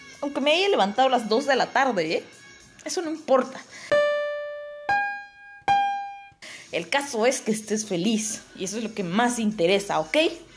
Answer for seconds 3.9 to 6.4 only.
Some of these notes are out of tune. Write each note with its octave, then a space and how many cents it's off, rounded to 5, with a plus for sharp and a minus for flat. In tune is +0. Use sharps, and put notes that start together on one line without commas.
D5 +0
G#5 -45
G5 +35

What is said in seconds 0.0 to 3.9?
aunque me haya levantado a las 2 de la tarde, ¿eh? Eso no importa.